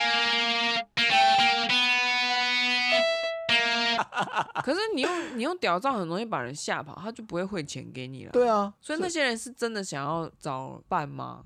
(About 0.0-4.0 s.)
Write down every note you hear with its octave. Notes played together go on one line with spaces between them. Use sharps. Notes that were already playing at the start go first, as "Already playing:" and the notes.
Already playing: A#3 G#5
A#3
A3 G5
A#3
B3
F#5
E5
A#3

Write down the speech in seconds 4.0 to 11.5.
可是你用你用屌照很容易把人吓跑，他就不会汇钱给你了。对啊，所以那些人是真的想要找伴吗？